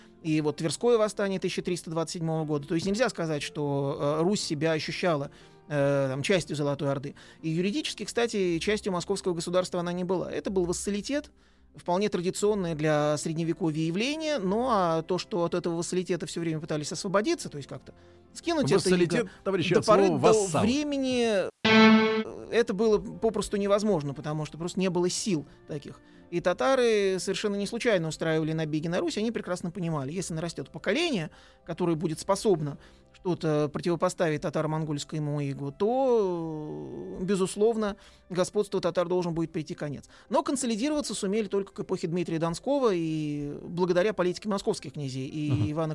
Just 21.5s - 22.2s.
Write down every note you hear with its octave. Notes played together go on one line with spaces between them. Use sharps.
A3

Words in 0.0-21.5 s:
И вот Тверское восстание 1327 года. То есть нельзя сказать, что э, Русь себя ощущала э, там, частью Золотой Орды. И юридически, кстати, частью московского государства она не была. Это был вассалитет, вполне традиционное для средневековья явление, но а то, что от этого вассалитета все время пытались освободиться, то есть как-то скинуть это Вассалитет, иго, товарищи, до поры до вассал. времени